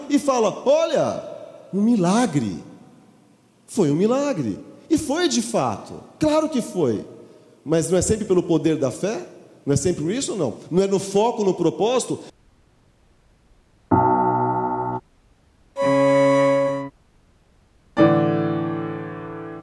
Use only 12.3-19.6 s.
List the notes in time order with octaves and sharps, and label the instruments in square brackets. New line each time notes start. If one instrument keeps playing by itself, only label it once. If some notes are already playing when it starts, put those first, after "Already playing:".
[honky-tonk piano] B1
[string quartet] C#3 B5 [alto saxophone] C#5
[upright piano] A2 D3 E3 D5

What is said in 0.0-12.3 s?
e falam: Olha, um milagre. Foi um milagre. E foi de fato. Claro que foi. Mas não é sempre pelo poder da fé? Não é sempre isso ou não? Não é no foco, no propósito?